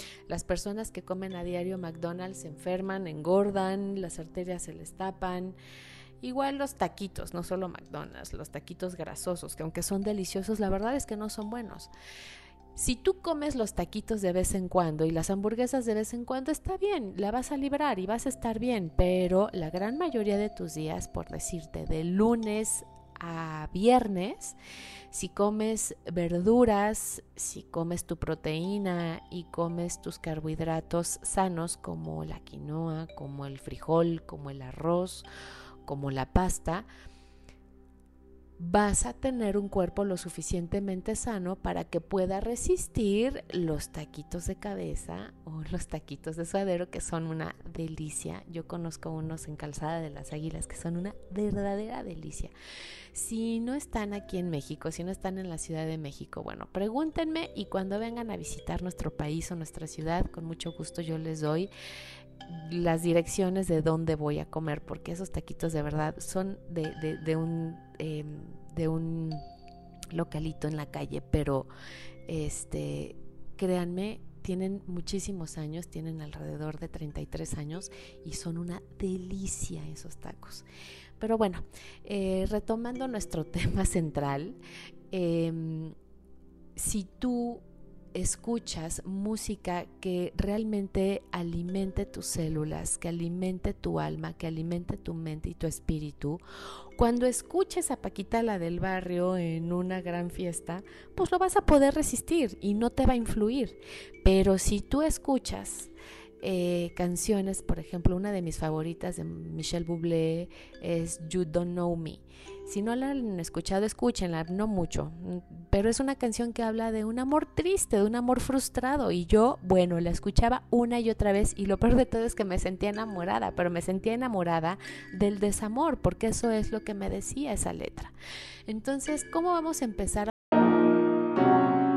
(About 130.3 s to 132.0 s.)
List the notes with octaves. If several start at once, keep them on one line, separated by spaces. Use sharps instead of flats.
A#2 F3 A#3 D#4
C3 F#3 C#4 F#4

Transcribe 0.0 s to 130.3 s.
Las personas que comen a diario McDonald's se enferman, engordan, las arterias se les tapan. Igual los taquitos, no solo McDonald's, los taquitos grasosos, que aunque son deliciosos, la verdad es que no son buenos. Si tú comes los taquitos de vez en cuando y las hamburguesas de vez en cuando, está bien, la vas a librar y vas a estar bien, pero la gran mayoría de tus días, por decirte, de lunes a viernes, si comes verduras, si comes tu proteína y comes tus carbohidratos sanos como la quinoa, como el frijol, como el arroz, como la pasta, vas a tener un cuerpo lo suficientemente sano para que pueda resistir los taquitos de cabeza o los taquitos de suadero que son una delicia. Yo conozco unos en Calzada de las Águilas que son una verdadera delicia. Si no están aquí en México, si no están en la Ciudad de México, bueno, pregúntenme y cuando vengan a visitar nuestro país o nuestra ciudad, con mucho gusto yo les doy las direcciones de dónde voy a comer, porque esos taquitos de verdad son de, un, em, de un localito en la calle, pero este, créanme, tienen muchísimos años, tienen alrededor de 33 años y son una delicia esos tacos. Pero bueno, eh, retomando nuestro tema central, em, si tú escuchas música que realmente alimente tus células, que alimente tu alma, que alimente tu mente y tu espíritu, cuando escuches a Paquita la del barrio en una gran fiesta, pues lo vas a poder resistir y no te va a influir. Pero si tú escuchas eh, canciones, por ejemplo, una de mis favoritas de Michelle Bublé es You Don't Know Me. Si no la han escuchado, escúchenla, no mucho, pero es una canción que habla de un amor triste, de un amor frustrado y yo, bueno, la escuchaba una y otra vez y lo peor de todo es que me sentía enamorada, pero me sentía enamorada del desamor, porque eso es lo que me decía esa letra. Entonces, ¿cómo vamos a empezar